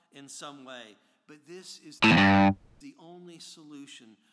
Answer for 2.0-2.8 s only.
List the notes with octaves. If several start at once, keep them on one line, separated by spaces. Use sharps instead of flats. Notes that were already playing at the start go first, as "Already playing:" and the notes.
A2
E2
G2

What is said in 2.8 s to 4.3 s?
the only solution